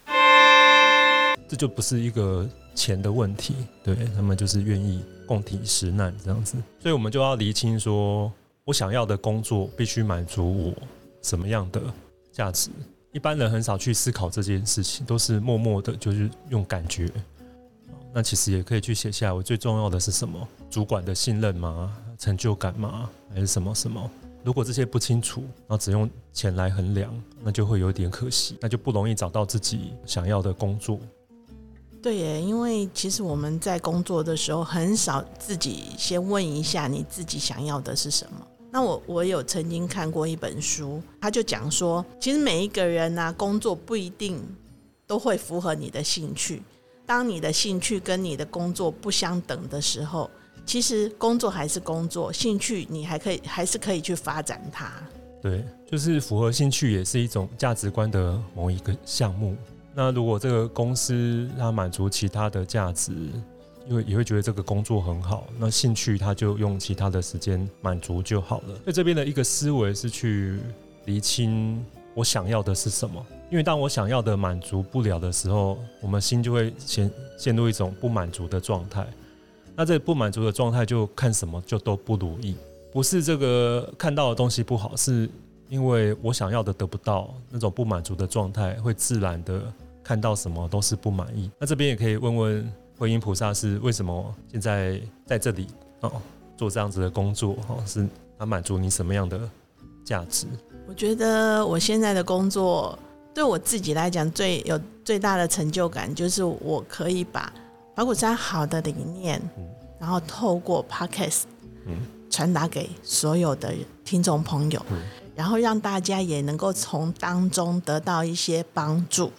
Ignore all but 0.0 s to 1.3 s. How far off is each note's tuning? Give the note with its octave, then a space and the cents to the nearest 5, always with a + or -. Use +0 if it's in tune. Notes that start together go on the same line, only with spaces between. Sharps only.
D4 +0 C5 +5